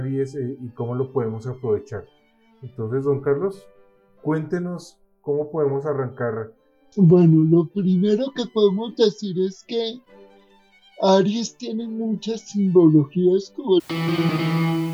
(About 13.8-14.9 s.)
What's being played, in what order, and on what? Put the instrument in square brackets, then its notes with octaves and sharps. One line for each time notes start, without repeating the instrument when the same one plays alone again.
[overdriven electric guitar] E3
F3
E3
D#3
E3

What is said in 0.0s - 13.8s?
Aries eh, y cómo lo podemos aprovechar. Entonces, don Carlos, cuéntenos cómo podemos arrancar bueno, lo primero que podemos decir es que Aries tiene muchas simbologías como